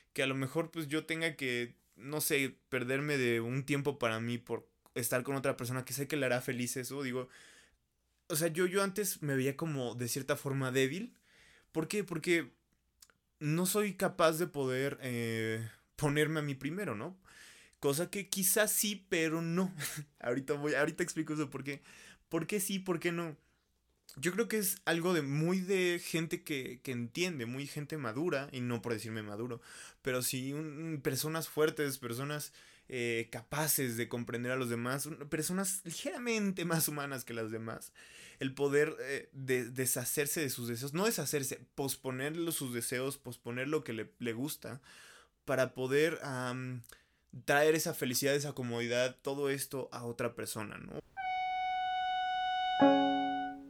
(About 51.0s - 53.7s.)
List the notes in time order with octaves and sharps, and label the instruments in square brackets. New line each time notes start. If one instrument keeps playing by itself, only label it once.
[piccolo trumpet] F#5
[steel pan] C#4 G#5